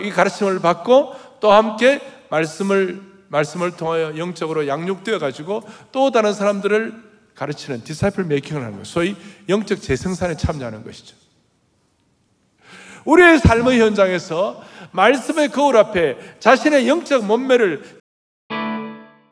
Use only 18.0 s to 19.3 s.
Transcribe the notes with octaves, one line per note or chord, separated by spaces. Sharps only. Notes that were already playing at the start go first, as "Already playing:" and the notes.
D3 A3 E4 B4 D5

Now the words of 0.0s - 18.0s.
이 가르침을 받고 또 함께 말씀을 말씀을 통하여 영적으로 양육되어 가지고 또 다른 사람들을 가르치는 disciple making을 하는 거예요. 소위 영적 재생산에 참여하는 것이죠. 우리의 삶의 현장에서 말씀의 거울 앞에 자신의 영적 몸매를